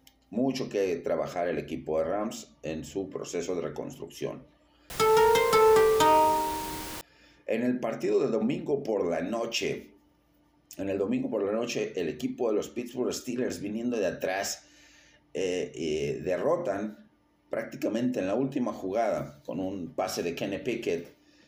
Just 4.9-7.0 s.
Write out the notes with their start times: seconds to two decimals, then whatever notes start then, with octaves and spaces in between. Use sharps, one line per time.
5.00 A4
5.17 A#4
5.35 C5
5.53 A4
5.76 G4
6.00 D#4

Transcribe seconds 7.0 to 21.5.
En el partido de domingo por la noche, en el domingo por la noche, el equipo de los Pittsburgh Steelers viniendo de atrás eh, eh, derrotan prácticamente en la última jugada con un pase de Kenny Pickett